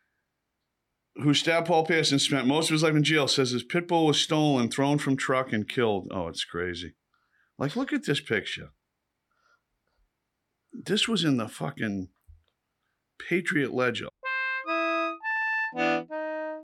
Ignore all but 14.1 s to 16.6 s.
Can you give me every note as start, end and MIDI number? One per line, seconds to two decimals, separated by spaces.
14.25 14.58 72
14.67 15.10 64
14.67 15.10 87
15.23 15.66 81
15.75 15.97 52
15.75 15.97 59
15.75 15.97 62
16.11 16.57 63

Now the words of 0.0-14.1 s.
Who stabbed Paul Pierce and spent most of his life in jail? Says his pit bull was stolen, thrown from truck, and killed. Oh, it's crazy. Like, look at this picture. This was in the fucking Patriot Ledger.